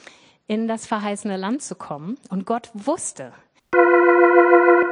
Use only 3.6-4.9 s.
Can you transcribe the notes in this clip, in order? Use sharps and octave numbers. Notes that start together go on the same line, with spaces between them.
F4 B4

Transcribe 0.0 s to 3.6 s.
in das verheißene Land zu kommen. Und Gott wusste,